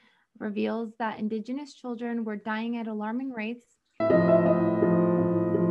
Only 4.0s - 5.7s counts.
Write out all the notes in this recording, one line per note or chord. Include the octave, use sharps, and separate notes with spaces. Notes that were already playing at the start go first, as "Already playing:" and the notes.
Already playing: A2 E5
F3 D#5
E5
A2 D#5
F3
A2
F3